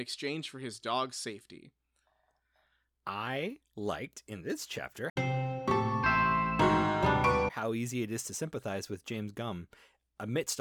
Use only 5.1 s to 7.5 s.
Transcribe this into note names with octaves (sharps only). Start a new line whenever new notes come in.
C3 C4 C5
A2 C3 A#3 G4 A4 C#6
A1 C5 E5
G#2 D#3 F#4
D#2 C3 G3 G#3 B3 D4
B4 C#6 D7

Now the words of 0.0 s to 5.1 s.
exchange for his dog's safety. I liked in this chapter